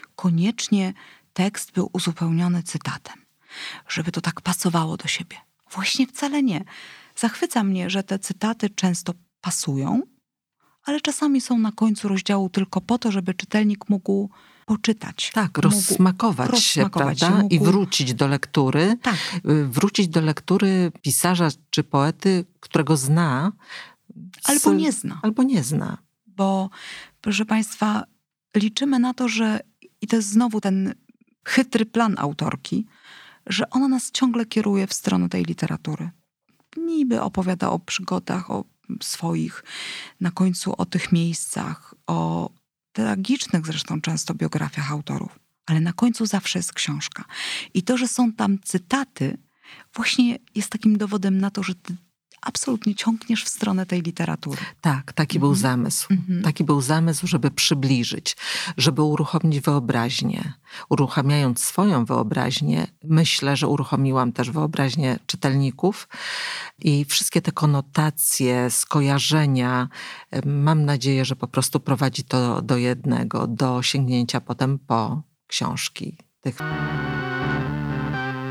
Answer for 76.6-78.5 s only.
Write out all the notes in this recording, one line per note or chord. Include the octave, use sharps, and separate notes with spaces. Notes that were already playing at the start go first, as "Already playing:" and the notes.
Already playing: D#3 F#4
D2
C3
C3
D2
D2
C3
C3 G4